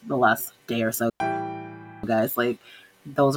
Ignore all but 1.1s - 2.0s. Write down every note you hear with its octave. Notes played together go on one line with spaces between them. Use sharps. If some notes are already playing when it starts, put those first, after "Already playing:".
A2 E3 G3 G5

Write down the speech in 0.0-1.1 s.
the last day or so,